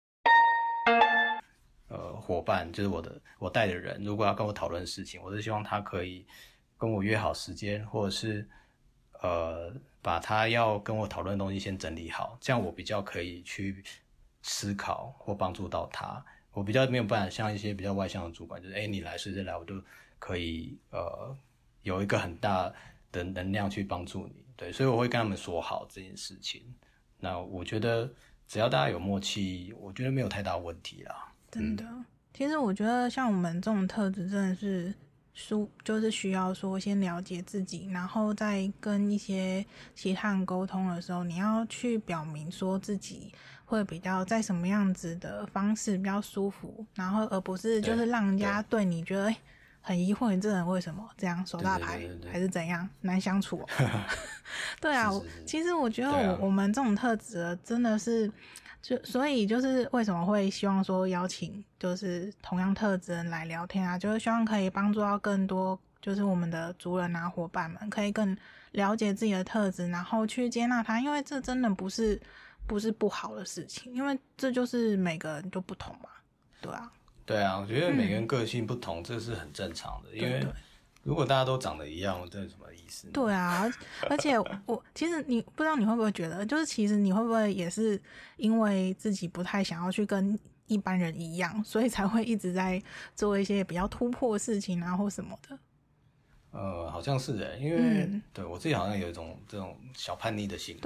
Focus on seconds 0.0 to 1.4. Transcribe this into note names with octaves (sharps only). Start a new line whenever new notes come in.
A#5
A#3
A5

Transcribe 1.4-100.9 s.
呃，伙伴就是我的我带的人，如果要跟我讨论事情，我是希望他可以跟我约好时间，或者是呃，把他要跟我讨论的东西先整理好，这样我比较可以去思考或帮助到他。我比较没有办法像一些比较外向的主管，就是哎，你来随时来，我就可以呃有一个很大的能量去帮助你。对，所以我会跟他们说好这件事情。那我觉得只要大家有默契，我觉得没有太大问题啦。真的，其实我觉得像我们这种特质，真的是书就是需要说先了解自己，然后再跟一些其他人沟通的时候，你要去表明说自己会比较在什么样子的方式比较舒服，然后而不是就是让人家对你觉得哎很疑惑，你这人为什么？这样手大牌还是怎样难相处？对啊，是是是。其实我觉得我、啊、我们这种特质真的是。就所以就是为什么会希望说邀请就是同样特质人来聊天啊，就是希望可以帮助到更多就是我们的族人啊伙伴们，可以更了解自己的特质，然后去接纳他，因为这真的不是不是不好的事情，因为这就是每个人都不同嘛，对啊，对啊，我觉得每个人个性不同，嗯、这是很正常的，因为如果大家都长得一样，这有什么意思呢？对啊，而且我其实你不知道你会不会觉得，就是其实你会不会也是因为自己不太想要去跟一般人一样，所以才会一直在做一些比较突破的事情啊，或什么的。呃，好像是诶，因为、嗯、对我自己好像有一种这种小叛逆的性格。